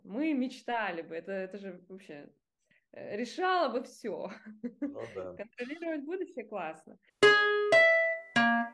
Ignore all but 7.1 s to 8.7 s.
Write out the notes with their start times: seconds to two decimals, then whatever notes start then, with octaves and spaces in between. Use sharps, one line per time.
7.23 G#4
7.72 E5
8.36 A#3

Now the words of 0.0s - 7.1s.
Мы мечтали бы, это, это же вообще решала бы все. Ну, да. Контролировать будущее классно.